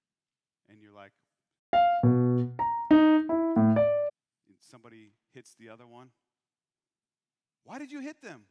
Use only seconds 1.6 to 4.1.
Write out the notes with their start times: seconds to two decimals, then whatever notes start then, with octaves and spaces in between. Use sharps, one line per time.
1.73 F5
2.03 B2
2.59 A#5
2.91 D#4
3.29 E4
3.56 A2
3.76 D5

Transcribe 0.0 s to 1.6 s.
and you're like,